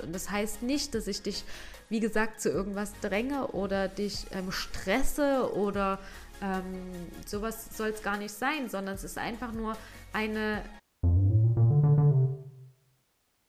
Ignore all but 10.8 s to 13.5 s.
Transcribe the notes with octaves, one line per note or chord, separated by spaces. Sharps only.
F2
G2
A2
A#2
A#2
D3
D3
D3
C3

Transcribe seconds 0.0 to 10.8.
Und das heißt nicht, dass ich dich, wie gesagt, zu irgendwas dränge oder dich ähm, stresse oder ähm, sowas soll es gar nicht sein, sondern es ist einfach nur eine